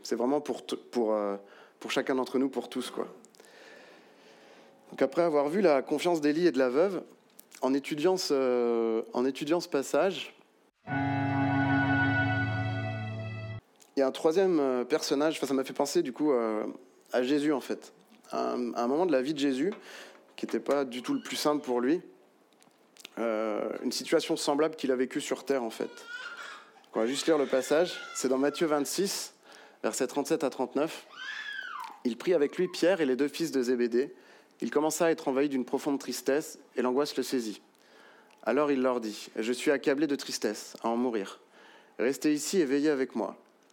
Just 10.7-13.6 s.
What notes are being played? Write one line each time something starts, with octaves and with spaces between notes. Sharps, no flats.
F#2 A2 C#3 E5 F#5